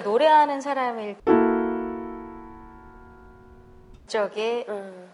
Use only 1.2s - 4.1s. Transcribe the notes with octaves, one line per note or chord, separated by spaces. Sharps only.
A#3 E4 F#4 A4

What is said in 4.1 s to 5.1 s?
적에 음.